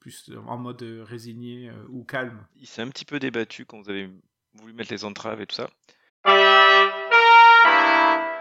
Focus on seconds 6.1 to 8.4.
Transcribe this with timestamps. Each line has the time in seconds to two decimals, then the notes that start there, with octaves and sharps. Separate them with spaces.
6.26 G3 D5 E5
7.11 A#4
7.64 G2 A#3 B3 E4